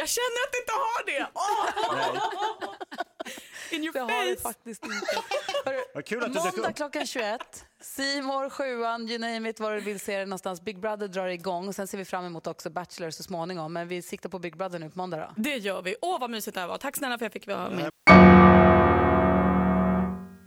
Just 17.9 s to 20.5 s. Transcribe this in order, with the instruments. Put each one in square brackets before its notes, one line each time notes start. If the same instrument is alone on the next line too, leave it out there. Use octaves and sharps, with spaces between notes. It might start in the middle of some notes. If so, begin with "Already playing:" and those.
[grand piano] D#1 F#2 D6 C#7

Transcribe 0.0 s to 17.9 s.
Jag känner att det inte har det! Åh! In your Det har det face! faktiskt inte. Vad kul att du Måndag klockan 21. Simor, sjuan, you name it, var du vill se det någonstans. Big Brother drar igång och sen ser vi fram emot också Bachelor så småningom. Men vi siktar på Big Brother nu på måndag då. Det gör vi. Åh vad mysigt det här var. Tack snälla för att jag fick vara Det här med.